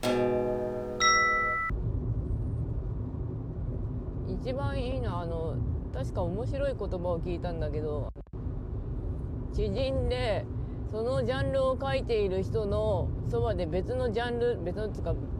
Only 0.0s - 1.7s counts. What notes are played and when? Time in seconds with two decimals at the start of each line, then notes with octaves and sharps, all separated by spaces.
0.03 G#2 B2
1.00 E6 B6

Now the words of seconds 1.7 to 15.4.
一番いいのはあの確か面白い言葉を聞いたんだけど知人でそのジャンルを書いている人のそばで別のジャンル別のつか